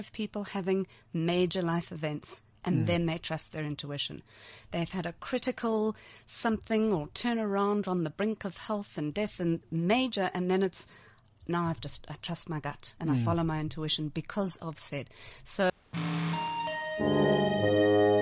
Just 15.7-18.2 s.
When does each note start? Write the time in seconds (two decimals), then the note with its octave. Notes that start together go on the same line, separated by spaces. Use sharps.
15.94 E3 D4
16.33 A#5
16.67 D#5
16.99 D2 G2 G#3
17.59 G#2